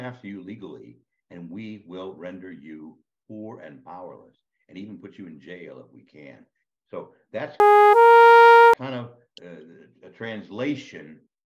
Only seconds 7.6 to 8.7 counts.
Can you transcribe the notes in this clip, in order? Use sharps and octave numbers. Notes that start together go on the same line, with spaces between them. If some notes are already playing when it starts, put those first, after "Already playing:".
Already playing: G#4
A#4